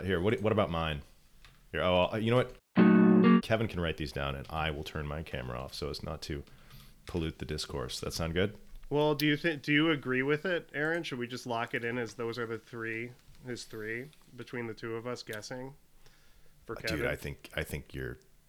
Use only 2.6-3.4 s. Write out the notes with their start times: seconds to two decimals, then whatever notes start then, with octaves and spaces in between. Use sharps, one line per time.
2.77 A#2 F#3 A3 D#4 F#4
3.24 F#3 A#3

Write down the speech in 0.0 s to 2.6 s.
here, what what about mine? Here, oh, uh, you know what?